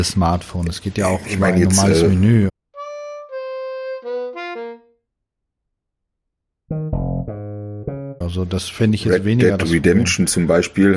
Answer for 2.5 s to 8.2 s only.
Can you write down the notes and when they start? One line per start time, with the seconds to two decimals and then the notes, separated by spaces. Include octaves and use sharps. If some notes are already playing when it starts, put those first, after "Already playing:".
2.77 D5
3.32 C5
4.05 B3
4.36 F4
4.55 A#3
6.70 D#3
6.92 F1
7.28 G#2
7.87 C#3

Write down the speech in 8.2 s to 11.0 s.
Also das fände ich jetzt Red weniger. Dead Redemption zum Beispiel